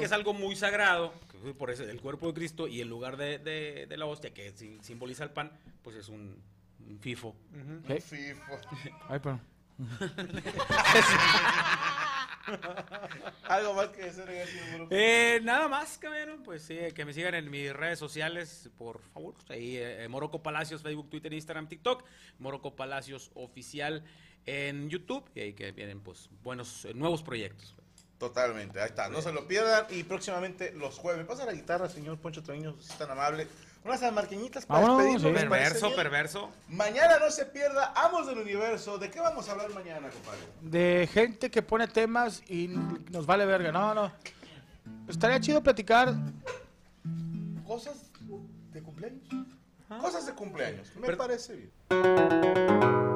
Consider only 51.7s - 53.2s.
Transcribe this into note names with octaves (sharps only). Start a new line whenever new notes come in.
F#3 F#4
F#3
E3
E3
F#3
F#3
G#2 G#3
B2 B3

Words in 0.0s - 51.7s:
que es algo muy sagrado, por eso el cuerpo de Cristo y en lugar de, de- de la hostia que si- simboliza el pan, pues es un, un fifo. Ujú. ¿Qué? Fifo. Ay, pero. Algo más que decir? Eh, nada más, cabrón, pues sí, que me sigan en mis redes sociales, por favor. Ahí, eh, Moroco Palacios, Facebook, Twitter, Instagram, TikTok. Moroco Palacios Oficial en YouTube. Y ahí que vienen, pues, buenos, eh, nuevos proyectos. Totalmente, ahí está. No se lo pierdan. Y próximamente los jueves. ¿Me pasa la guitarra, señor Poncho Treviño? Si es tan amable. Unas sanmarqueñitas para Vámonos, despedirnos. sí. ¿les parece Perverso, perverso. Mañana no se pierda Amos del Universo. ¿De qué vamos a hablar mañana, compadre? De gente que pone temas y nos vale verga. No, no. Estaría chido platicar cosas de cumpleaños. Cosas de cumpleaños. Me Pero- parece bien.